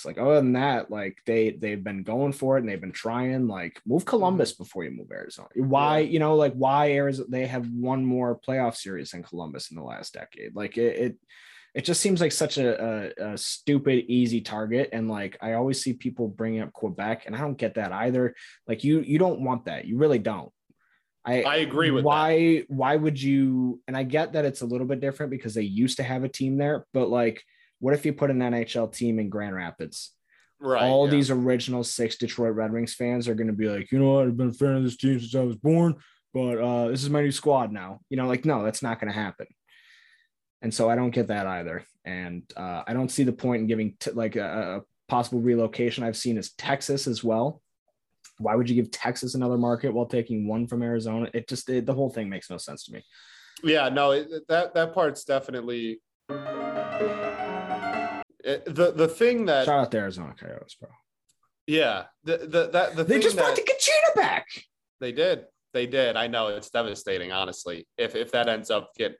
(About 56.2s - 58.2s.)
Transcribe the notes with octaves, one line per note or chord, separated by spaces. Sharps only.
C#3 D5
D#5
A#3
F5
G#2 D#5
E5
G#3
D#5
D#2 E5
F#5
F#3
F#5
G#2 F#5
F5
A3 E5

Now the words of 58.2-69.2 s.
it, the the thing that Shout out to Arizona Coyotes, bro. yeah the the that the They just that brought the Kachina back. they did they did I know it's devastating honestly if if that ends up get